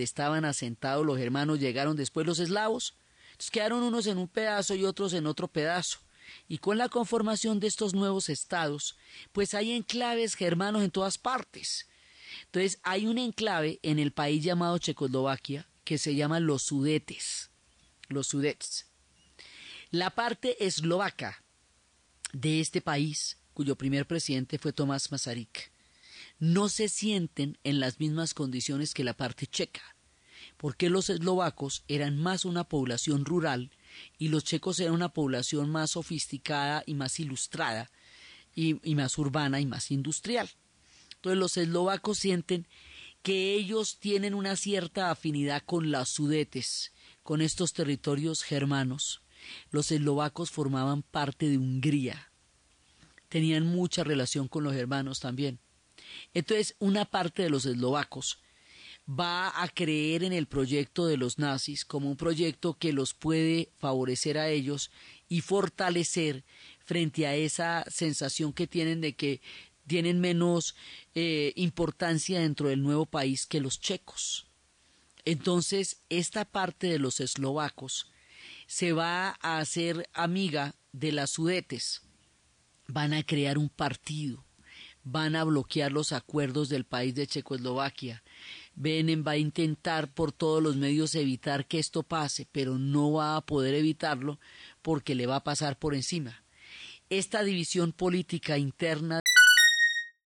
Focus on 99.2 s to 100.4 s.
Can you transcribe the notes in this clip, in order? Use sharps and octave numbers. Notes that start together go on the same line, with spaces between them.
B6
F#6
F#6
A#6